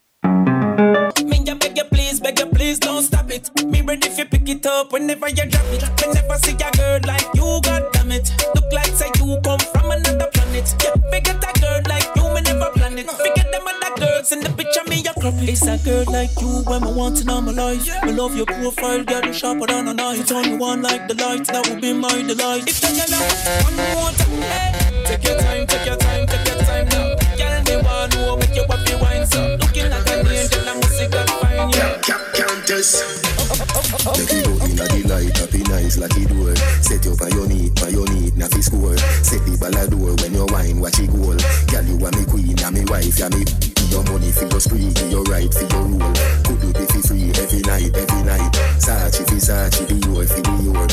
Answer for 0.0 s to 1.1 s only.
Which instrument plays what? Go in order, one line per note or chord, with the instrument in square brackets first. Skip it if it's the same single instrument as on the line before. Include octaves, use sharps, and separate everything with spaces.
[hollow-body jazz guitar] F#2
C3
G#2
G#3
D5